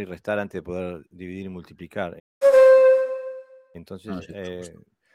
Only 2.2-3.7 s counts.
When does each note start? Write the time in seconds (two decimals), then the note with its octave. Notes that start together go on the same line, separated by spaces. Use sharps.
2.43 C#5
2.52 C5